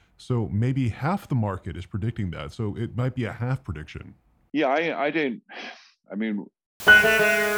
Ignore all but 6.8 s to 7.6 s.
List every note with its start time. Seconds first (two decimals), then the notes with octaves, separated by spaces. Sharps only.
6.87 G#3 F#6
7.04 A3
7.19 G#3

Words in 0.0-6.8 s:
So maybe half the market is predicting that. So it might be a half prediction. Yeah, I, I don't. I mean,